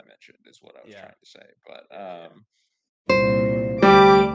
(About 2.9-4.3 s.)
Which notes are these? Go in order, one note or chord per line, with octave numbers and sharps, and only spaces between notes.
C2 A#2 C5
D2 G3 G4 D6